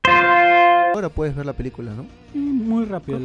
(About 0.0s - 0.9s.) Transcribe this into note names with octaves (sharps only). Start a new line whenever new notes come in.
F4 C5